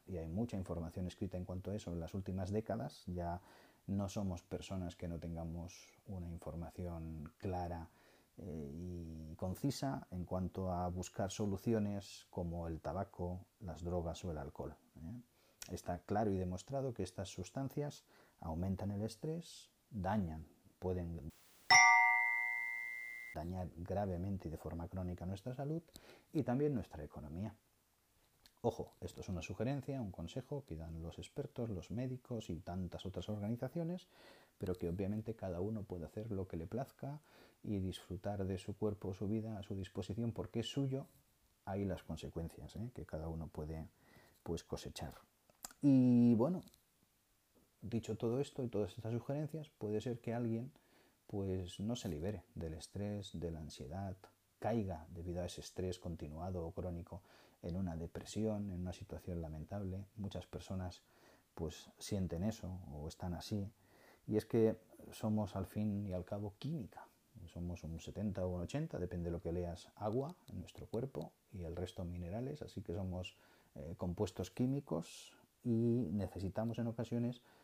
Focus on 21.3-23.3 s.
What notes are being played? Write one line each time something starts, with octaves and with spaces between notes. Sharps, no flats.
F#5 A#5 D6 B6 C7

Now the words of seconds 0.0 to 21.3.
y hay mucha información escrita en cuanto a eso en las últimas décadas, ya no somos personas que no tengamos una información clara eh, y concisa en cuanto a buscar soluciones como el tabaco, las drogas o el alcohol. ¿eh? Está claro y demostrado que estas sustancias aumentan el estrés, dañan, pueden